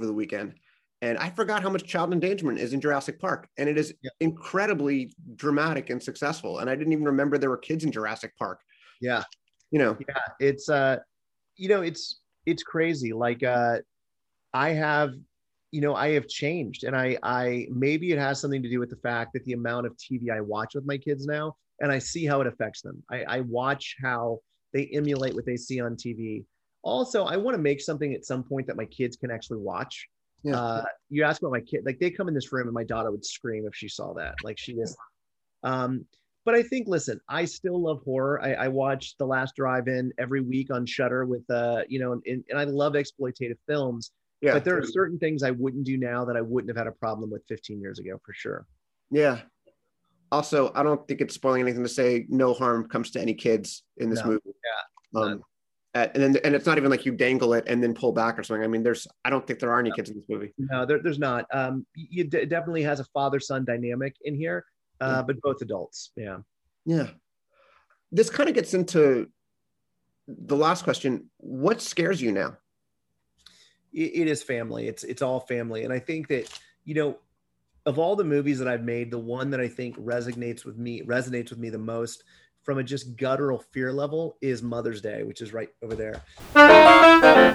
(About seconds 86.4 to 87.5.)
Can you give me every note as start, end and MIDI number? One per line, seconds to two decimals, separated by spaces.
86.56 86.67 62
86.68 86.80 41
86.68 86.80 53
86.68 86.80 57
86.68 86.80 63
86.86 87.01 63
86.86 87.01 64
86.86 87.01 73
86.86 87.01 77
87.02 87.15 64
87.23 87.33 51
87.23 87.33 58
87.23 87.33 60
87.23 87.33 63
87.34 87.46 50
87.34 87.46 53
87.34 87.46 54
87.34 87.46 57
87.34 87.46 60